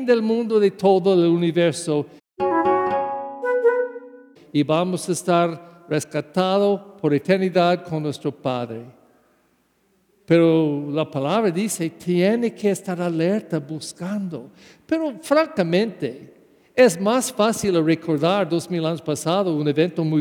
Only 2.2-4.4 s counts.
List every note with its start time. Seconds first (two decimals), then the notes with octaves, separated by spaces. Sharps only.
2.39 C#4 F#4
2.51 E4
2.63 C#4 F#4
2.86 B3 C#4
3.43 B4
3.63 A#4
3.68 B4